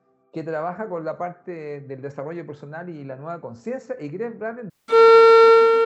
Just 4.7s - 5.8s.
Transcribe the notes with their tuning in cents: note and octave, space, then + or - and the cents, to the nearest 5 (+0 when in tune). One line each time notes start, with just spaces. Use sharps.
A#4 -40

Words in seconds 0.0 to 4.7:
que trabaja con la parte del desarrollo personal y la nueva conciencia, y Greg Braden